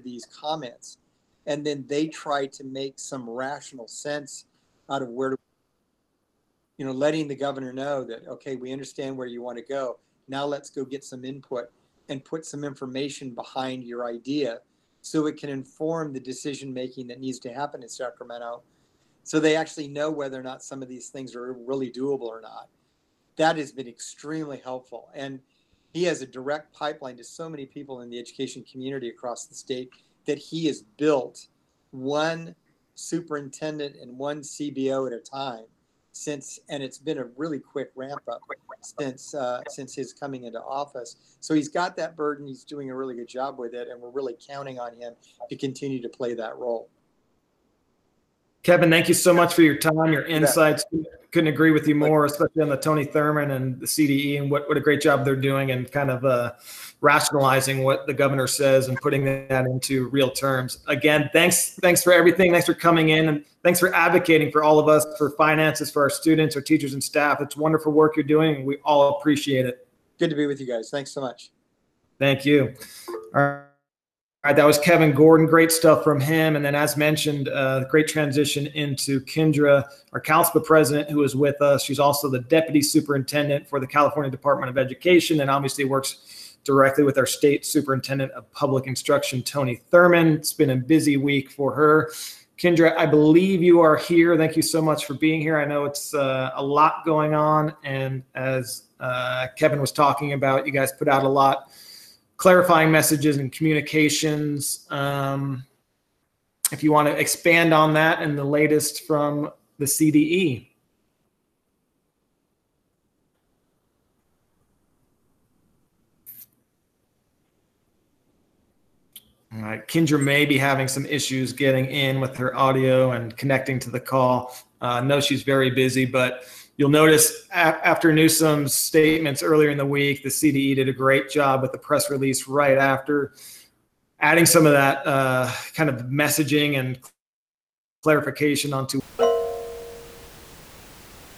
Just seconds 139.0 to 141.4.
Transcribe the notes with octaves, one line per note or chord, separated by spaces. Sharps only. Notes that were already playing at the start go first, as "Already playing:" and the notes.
A#4 C5 C#5 E5 F5 C6